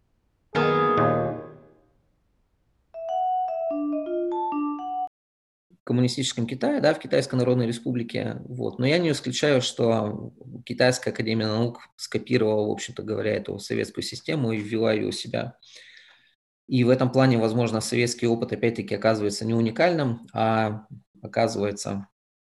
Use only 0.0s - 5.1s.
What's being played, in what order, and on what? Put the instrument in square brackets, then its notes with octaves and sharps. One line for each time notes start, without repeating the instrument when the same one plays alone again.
[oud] F#2 A#3 B3 [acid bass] D#3 [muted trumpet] G#4
[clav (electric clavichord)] D#2 [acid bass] A#2
[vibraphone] E5
F#5
E5
D4
D#5
F4
A5
D4
F#5